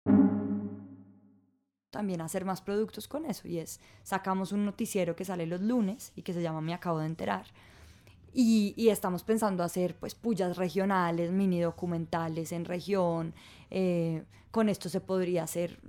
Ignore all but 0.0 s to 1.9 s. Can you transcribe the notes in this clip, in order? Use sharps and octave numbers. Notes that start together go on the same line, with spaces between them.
G#2 G3 G#3 C4 C#4